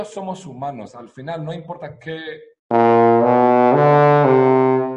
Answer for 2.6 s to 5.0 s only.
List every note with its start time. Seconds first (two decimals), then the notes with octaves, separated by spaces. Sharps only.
2.71 A#2
3.23 B2
3.74 D3
4.25 C3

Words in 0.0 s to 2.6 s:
somos humanos. Al final, no importa qué